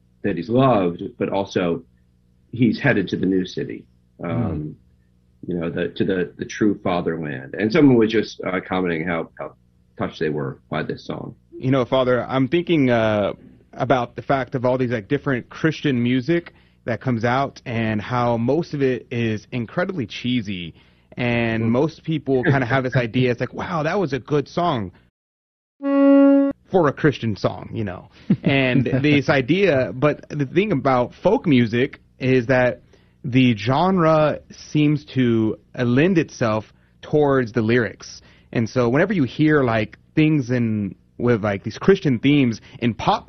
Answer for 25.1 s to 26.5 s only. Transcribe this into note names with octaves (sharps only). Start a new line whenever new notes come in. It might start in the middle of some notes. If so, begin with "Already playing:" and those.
C#4